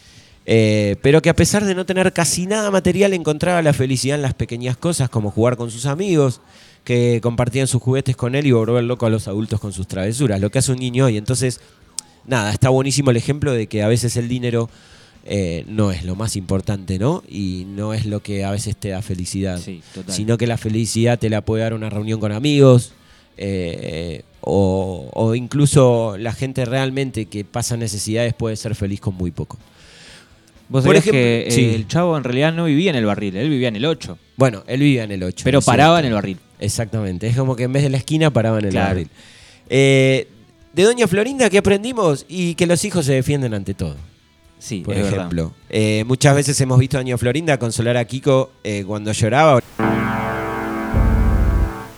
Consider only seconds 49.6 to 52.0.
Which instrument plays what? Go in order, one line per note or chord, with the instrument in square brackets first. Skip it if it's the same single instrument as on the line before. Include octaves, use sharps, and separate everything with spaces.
[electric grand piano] C2 A2
[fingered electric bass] F1 A#1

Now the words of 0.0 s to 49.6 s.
Eh, pero que a pesar de no tener casi nada material, encontraba la felicidad en las pequeñas cosas, como jugar con sus amigos, que compartían sus juguetes con él y volver loco a los adultos con sus travesuras, lo que hace un niño hoy. Entonces, nada, está buenísimo el ejemplo de que a veces el dinero eh, no es lo más importante, ¿no? Y no es lo que a veces te da felicidad Sí, total. sino que la felicidad te la puede dar una reunión con amigos eh, o, o incluso la gente realmente que pasa necesidades puede ser feliz con muy poco. Vos Por sabés ejemplo, que sí. el Chavo en realidad no vivía en el barril, él vivía en el 8. Bueno, él vivía en el 8. Pero paraba cierto. en el barril. Exactamente, es como que en vez de la esquina paraba en el Claro. barril. Eh, de Doña Florinda, ¿qué aprendimos? Y que los hijos se defienden ante todo. Sí, por ejemplo. Eh, muchas veces hemos visto a Doña Florinda consolar a Kiko eh, cuando lloraba o